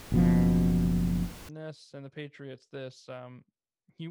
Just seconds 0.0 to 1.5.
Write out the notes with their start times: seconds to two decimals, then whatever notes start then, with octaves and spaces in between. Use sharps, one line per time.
0.12 F#1 B2 F3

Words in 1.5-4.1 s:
this and the Patriots this. Um, you